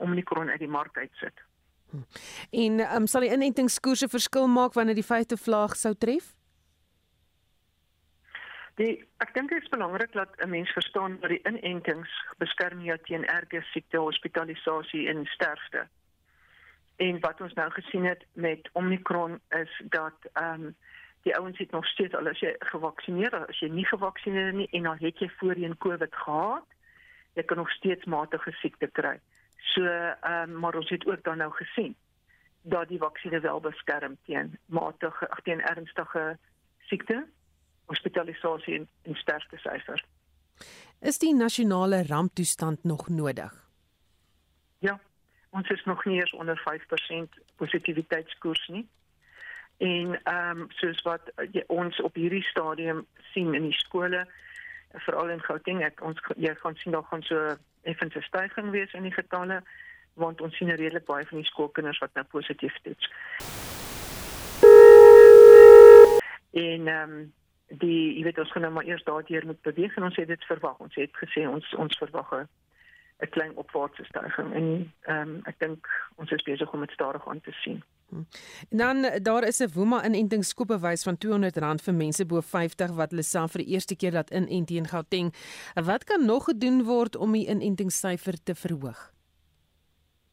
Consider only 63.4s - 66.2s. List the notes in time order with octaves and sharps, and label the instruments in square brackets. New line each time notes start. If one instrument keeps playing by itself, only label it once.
[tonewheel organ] G#4 A#4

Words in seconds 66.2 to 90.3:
En ehm um, die jy weet ons gaan nou maar eers daardeur moet beweeg en ons het dit verwag. Ons het gesê ons ons verwag 'n klein opwaartse stygings en ehm um, ek dink ons is besig om dit stadig aan te sien. En dan daar is 'n Woema inentingskope wys van R200 vir mense bo 50 wat hulle self vir die eerste keer laat inent teen Gauteng. Wat kan nog gedoen word om die inentingssyfer te verhoog?